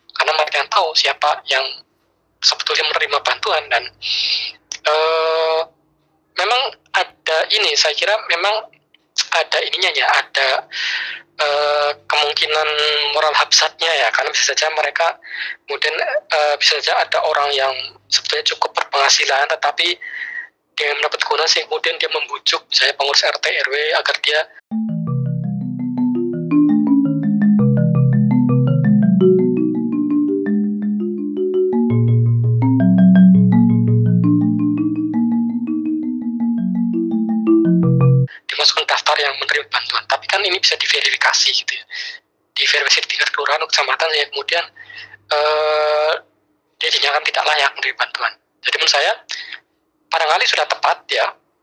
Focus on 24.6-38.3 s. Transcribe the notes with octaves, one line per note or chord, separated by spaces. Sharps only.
A3
E3
C3
E3
G3
B3
B3
B3
F4
E3
D4
A3
C#4
D#3
G#3
G#3
C3
E3
C3
G#3
B3
C3
D#3
G#3
F#3
F#4
B3
D#4
A#3
D4
D4
G4
G#3
G#3
G#3
F4
D4
F#4
F#4
A#3
A#2
A#2
A#2
A#2
C4
F#3
F#3
F#3
A#2
A#3
A#2
A#2
F3
D4
A3
D4
D#4
D#4
A#3
A#3
B3
D#4
D#4
B3
A#3
A#3
F#3
A#3
E4
A3
A3
E4
F3
C3
C3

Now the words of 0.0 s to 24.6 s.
Karena mereka yang tahu siapa yang sebetulnya menerima bantuan dan uh, memang ada ini saya kira memang ada ininya ya ada uh, kemungkinan moral habsatnya ya karena bisa saja mereka kemudian uh, bisa saja ada orang yang sebetulnya cukup berpenghasilan tetapi dia mendapat keuntungan sehingga kemudian dia membujuk misalnya pengurus RT RW agar dia